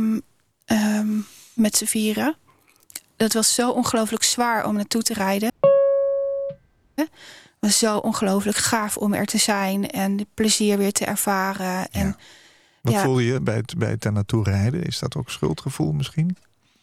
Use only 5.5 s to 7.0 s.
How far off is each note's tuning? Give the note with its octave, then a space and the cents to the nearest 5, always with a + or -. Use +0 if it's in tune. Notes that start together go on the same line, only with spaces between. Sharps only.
C#5 -5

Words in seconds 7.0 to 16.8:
Het was zo ongelooflijk gaaf om er te zijn en plezier weer te ervaren. En Ja. Wat Ja. voel je bij het, bij het er naartoe rijden? Is dat ook schuldgevoel misschien?